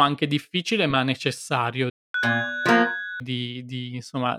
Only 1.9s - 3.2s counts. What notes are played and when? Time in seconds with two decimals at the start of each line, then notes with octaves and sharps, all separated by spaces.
2.14 F#6
2.23 A#2 G#6
2.66 F3 A#3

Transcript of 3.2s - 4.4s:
di, di, insomma,